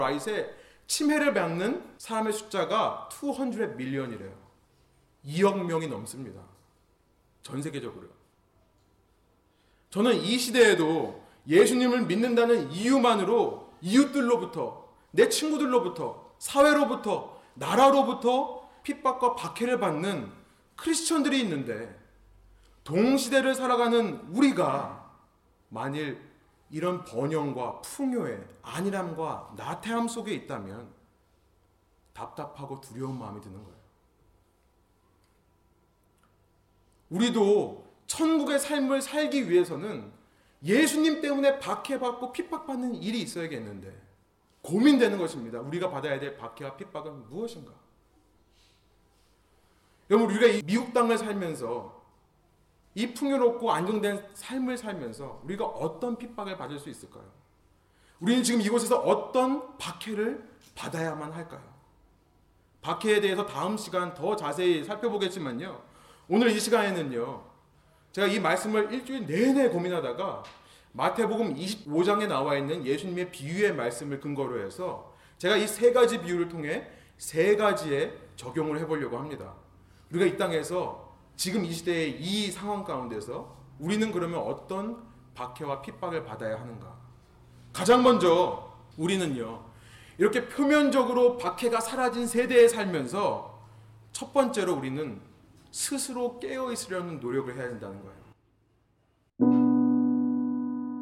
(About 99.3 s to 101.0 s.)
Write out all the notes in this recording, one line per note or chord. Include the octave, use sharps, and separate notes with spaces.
B2 B3 D4